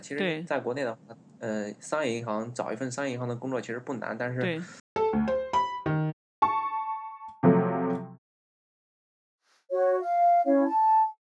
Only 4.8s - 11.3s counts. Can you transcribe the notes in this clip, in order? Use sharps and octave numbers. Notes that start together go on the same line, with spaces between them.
A4
D2
C5
B5
D#3
A5 C#6
C3 F3 F#3 A3
F#4 C#5
F5
C#4 E4 C#5 F5
A5